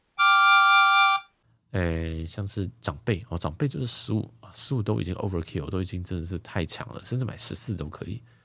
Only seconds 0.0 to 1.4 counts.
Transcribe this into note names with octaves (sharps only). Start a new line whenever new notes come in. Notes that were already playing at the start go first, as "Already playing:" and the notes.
G5 D6 F6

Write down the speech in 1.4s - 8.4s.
诶，像是长辈哦，长辈就是十五十五都已经 overkill，都已经真的是太强了，甚至买十四都可以。